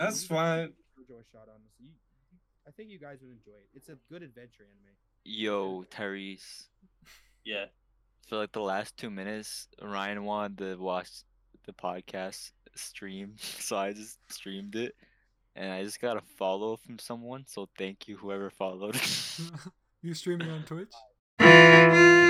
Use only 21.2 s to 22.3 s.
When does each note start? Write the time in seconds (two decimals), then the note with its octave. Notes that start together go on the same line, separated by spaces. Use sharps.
21.41 E3 F4
21.91 F4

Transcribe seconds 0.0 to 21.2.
That's fine. JoJo shot, honestly. You, you- I think you guys would enjoy it. It's a good adventure anime. Yo, Tyrese. yeah For like the last two minutes, Ryan wanted to watch the podcast stream, so I just streamed it, and I just got a follow from someone. So thank you, whoever followed. you streaming on Twitch?